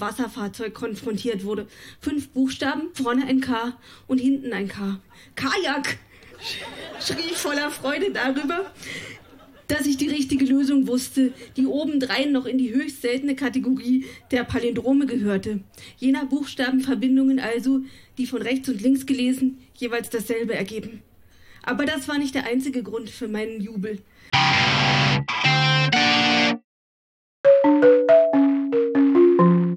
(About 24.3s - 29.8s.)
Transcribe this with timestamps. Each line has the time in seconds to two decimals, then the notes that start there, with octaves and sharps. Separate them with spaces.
24.34 C#2 C#3 F3 G5
24.53 G2 B2
25.45 D2 C4
25.93 A#3 D4 D5 F#5
27.45 C#5
27.64 D4
27.82 B4
28.09 E5
28.33 C#4
28.72 A#4
28.95 C#4
29.15 F4
29.39 F3